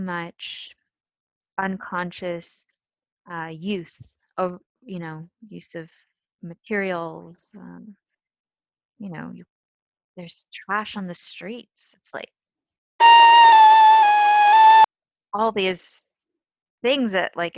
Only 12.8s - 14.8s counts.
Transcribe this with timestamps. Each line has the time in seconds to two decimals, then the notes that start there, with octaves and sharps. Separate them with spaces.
13.01 A#5
13.52 A5
14.02 G#5
14.52 A5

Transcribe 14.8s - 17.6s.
all these things that like